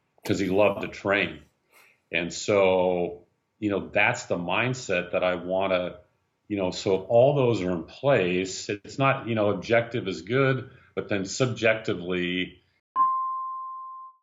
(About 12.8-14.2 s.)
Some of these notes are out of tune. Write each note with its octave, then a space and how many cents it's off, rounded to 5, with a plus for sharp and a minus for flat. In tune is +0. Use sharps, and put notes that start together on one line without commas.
C6 +0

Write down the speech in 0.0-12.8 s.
because he loved to train. And so, you know, that's the mindset that I want to, you know, so all those are in place. It's not, you know, objective is good, but then subjectively,